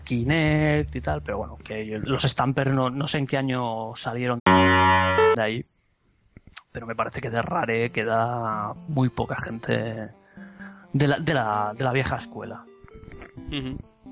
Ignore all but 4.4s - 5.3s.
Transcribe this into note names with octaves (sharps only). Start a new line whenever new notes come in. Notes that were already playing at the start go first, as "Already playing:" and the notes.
F#2
A4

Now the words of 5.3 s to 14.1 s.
de ahí, pero me parece que de Rare queda muy poca gente de la, de la, de la vieja escuela.